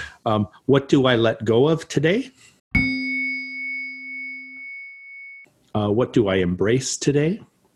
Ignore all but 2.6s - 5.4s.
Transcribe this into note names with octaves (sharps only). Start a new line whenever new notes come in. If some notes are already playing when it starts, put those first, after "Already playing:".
C4 C#7